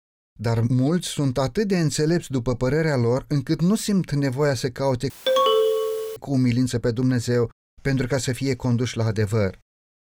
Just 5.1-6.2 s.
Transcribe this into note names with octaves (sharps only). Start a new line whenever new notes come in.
C5
C#6
A4